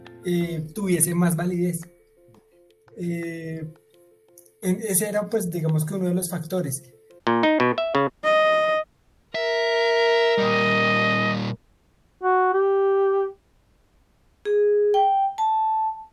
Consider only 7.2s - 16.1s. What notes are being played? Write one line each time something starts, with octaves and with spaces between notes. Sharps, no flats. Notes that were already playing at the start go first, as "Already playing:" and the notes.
A#2
D#4
B2
E5
C#3
D#5
A#4 E5
A#2 G3 D#5
F#4
G4
G#4
G5
A5